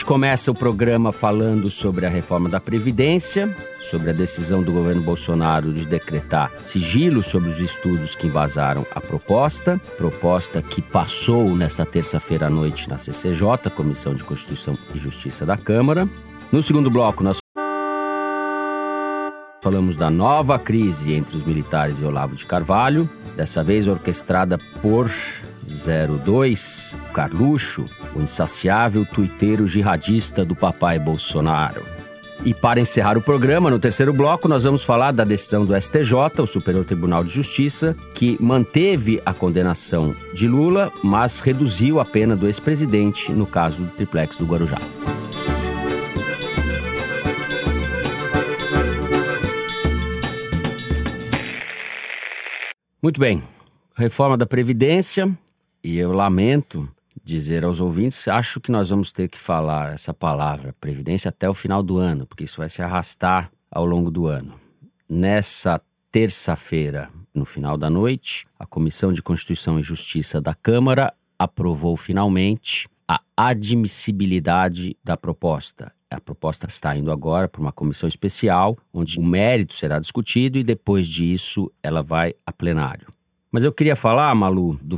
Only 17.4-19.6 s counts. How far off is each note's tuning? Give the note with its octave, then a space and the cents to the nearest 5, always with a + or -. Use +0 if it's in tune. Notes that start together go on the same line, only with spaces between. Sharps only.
D4 +40 G4 +0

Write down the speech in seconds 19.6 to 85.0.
falamos da nova crise entre os militares e Olavo de Carvalho, dessa vez orquestrada por 02, Carluxo, o insaciável tuiteiro jihadista do papai Bolsonaro. E para encerrar o programa, no terceiro bloco, nós vamos falar da decisão do STJ, o Superior Tribunal de Justiça, que manteve a condenação de Lula, mas reduziu a pena do ex-presidente no caso do triplex do Guarujá. Muito bem. Reforma da Previdência, e eu lamento dizer aos ouvintes, acho que nós vamos ter que falar essa palavra, Previdência, até o final do ano, porque isso vai se arrastar ao longo do ano. Nessa terça-feira, no final da noite, a Comissão de Constituição e Justiça da Câmara aprovou finalmente a admissibilidade da proposta. A proposta está indo agora para uma comissão especial, onde o mérito será discutido e depois disso ela vai a plenário. Mas eu queria falar, Malu, do